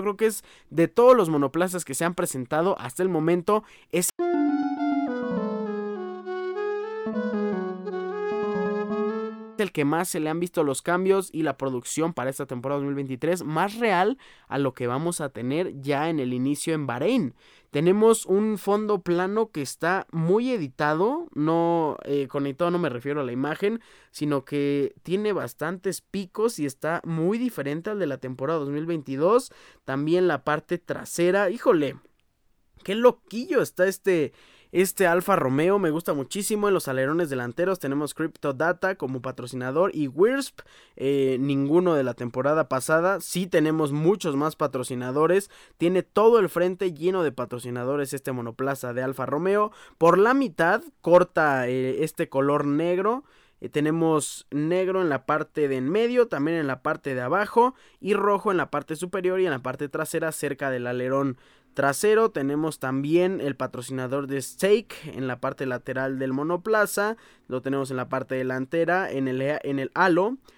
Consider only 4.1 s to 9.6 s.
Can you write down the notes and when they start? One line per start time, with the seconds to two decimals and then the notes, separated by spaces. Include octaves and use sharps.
4.19 F4 F5
4.34 D4
4.48 C#4 F#5
4.62 C#4
4.77 D4 F5
4.92 C#4
5.07 B3 B4
5.23 A3
5.31 F#3
5.37 G#3 A4
5.66 G#4
5.96 F#4
6.25 F#4
6.55 G#4
6.83 A4
7.06 A3
7.13 G#3 B4
7.33 G#3 G#4
7.52 F#3 F#4
7.85 G#4
7.91 F#4
8.12 G#4
8.32 A3
8.43 G#3
8.55 F#3
8.66 G#3
8.89 A3 G#4
9.10 A4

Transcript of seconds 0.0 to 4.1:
Creo que es de todos los monoplazas que se han presentado hasta el momento es